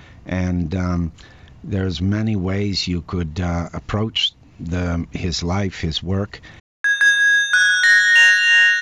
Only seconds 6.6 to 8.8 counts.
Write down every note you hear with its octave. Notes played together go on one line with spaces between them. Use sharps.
G#6
G#6
F#6
A#6
F7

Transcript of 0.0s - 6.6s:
and um, there's many ways you could uh, approach the his life, his work,